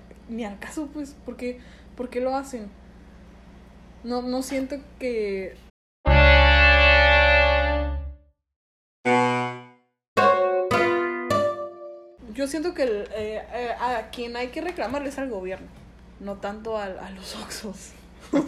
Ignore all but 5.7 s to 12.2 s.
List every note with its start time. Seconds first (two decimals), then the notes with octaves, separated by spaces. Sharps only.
6.07 C#2 C#3 C#4 D4
9.06 B2
10.17 F#4 C5 C#5
10.71 B3 F4
11.30 D5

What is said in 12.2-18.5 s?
Yo siento que eh, eh, a quien hay que reclamarle es al gobierno, no tanto al- a, los oxos.